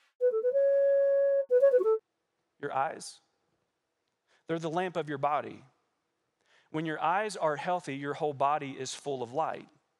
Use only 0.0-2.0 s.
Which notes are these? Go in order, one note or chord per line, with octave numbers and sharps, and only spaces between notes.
B4
A4
B4
C#5
B4
C#5
B4
F#4
A4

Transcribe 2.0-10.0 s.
your eyes. They're the lamp of your body. When your eyes are healthy, your whole body is full of light.